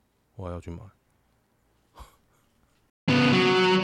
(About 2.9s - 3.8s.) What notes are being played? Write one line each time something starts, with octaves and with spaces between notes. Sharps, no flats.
C#3 B3
F#3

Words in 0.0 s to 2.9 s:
我还要去买。